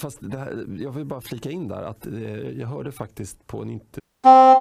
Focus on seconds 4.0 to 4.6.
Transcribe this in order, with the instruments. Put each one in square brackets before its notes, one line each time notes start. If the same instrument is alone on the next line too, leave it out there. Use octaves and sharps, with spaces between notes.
[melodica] C4